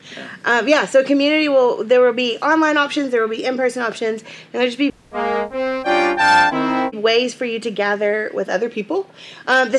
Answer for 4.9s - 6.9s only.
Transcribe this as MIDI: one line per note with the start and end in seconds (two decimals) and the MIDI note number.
5.14 5.41 56
5.14 5.41 58
5.52 5.78 60
5.85 6.12 55
5.85 6.12 61
5.85 6.12 62
5.85 6.12 65
5.85 6.12 74
5.85 6.12 79
6.18 6.46 41
6.18 6.46 53
6.18 6.46 62
6.18 6.46 77
6.18 6.46 79
6.18 6.46 81
6.51 6.86 51
6.51 6.86 60
6.51 6.86 64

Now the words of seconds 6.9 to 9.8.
ways for you to gather with other people. Um, the